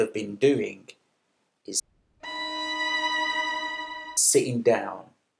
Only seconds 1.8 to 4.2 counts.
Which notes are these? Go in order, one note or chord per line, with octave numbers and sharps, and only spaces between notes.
D#4 B5